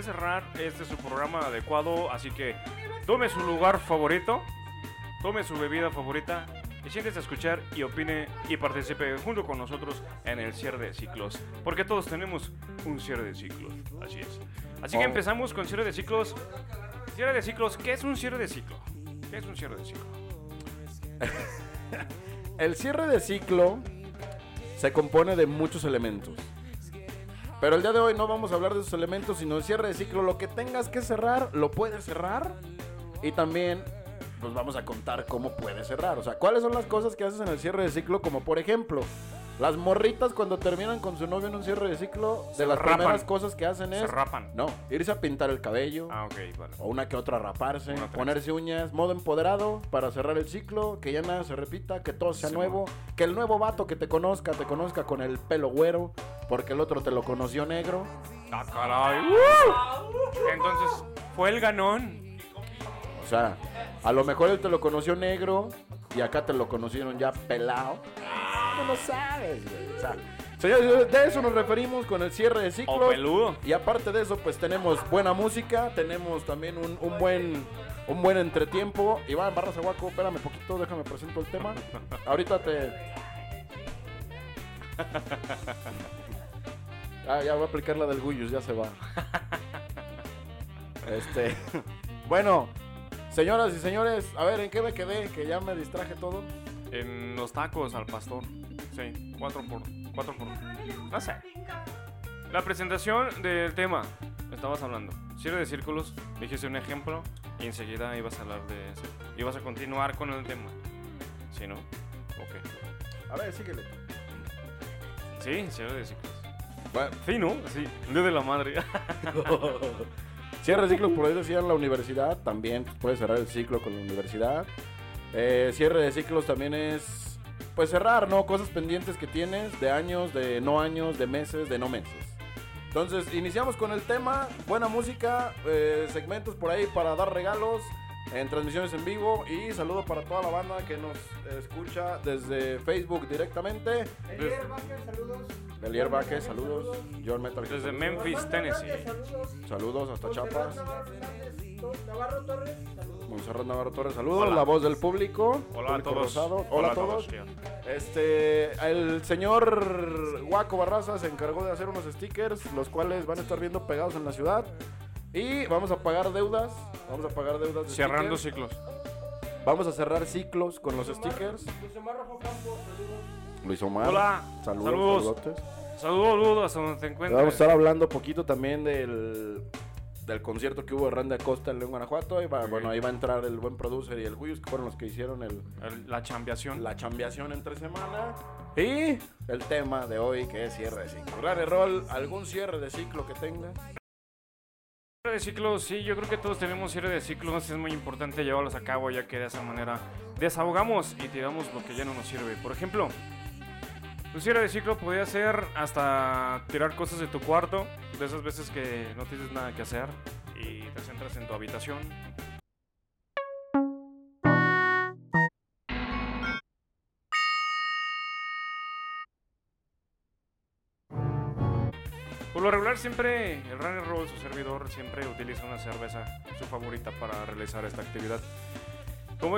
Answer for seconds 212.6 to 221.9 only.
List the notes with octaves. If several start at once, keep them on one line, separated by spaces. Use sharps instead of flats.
C#5
C#4
B2 E3 D4 F#4
E3 A#5
G#1 C#2 B2
G#1 C#6 C#7
F6 G6 C#7
D#6 A#6 C#7 F7
C#2 A#2 D3
F#1 C2 F#2 A#2 D3 C#4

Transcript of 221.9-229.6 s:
Por lo regular siempre el runner roll, su servidor, siempre utiliza una cerveza, su favorita para realizar esta actividad. Como